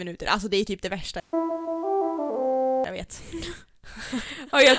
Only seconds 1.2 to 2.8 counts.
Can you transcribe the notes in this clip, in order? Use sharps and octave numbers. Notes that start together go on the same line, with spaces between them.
E4
E4
E4
G4
E4
D4
A3
C4